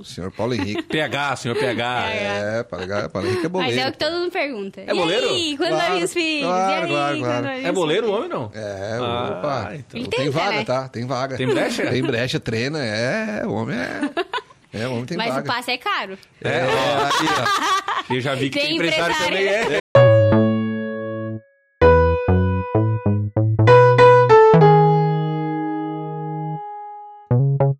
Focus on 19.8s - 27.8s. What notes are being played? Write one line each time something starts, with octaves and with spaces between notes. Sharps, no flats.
B2 C#5
A2
G#2
A2
E2 B4
F#2
A2
G#2
A2
A2
B2 B4
B4
A4
E3
D#3 G#4
B2
C#3
C#3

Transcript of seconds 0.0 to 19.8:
O senhor Paulo Henrique. PH, senhor PH. é, Paulo Henrique- Paulo Henrique é boleiro. Mas é o que todo mundo pergunta. É boleiro? E aí, quando Claro, vai vir os filhos? claro, e aí, claro, claro. É boleiro o homem, não? É, Ah, opa. então. Ele tem tenta, vaga, né? tá? Tem vaga. Tem brecha? Tem brecha, treina, é. O homem é. É, o homem tem Mas vaga. o passe é caro. É, ó, aí, ó. Eu já vi que tem, Tem empresário, empresário. também é.